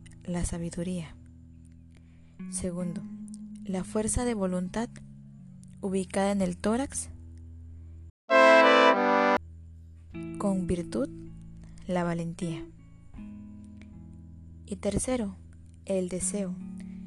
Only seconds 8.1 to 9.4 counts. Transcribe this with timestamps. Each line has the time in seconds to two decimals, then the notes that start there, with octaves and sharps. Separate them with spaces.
8.31 A3 C4 E4 C5 E5
8.62 B4 D5
8.93 G3 B3 D4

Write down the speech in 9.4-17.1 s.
con virtud la valentía. Y tercero, el deseo,